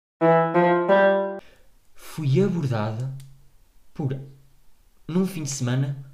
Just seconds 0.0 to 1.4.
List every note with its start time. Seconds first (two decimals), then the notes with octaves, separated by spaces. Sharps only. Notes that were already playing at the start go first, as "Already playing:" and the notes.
0.22 E3
0.55 F3
0.89 G3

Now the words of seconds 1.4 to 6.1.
Fui abordado por. num fim de semana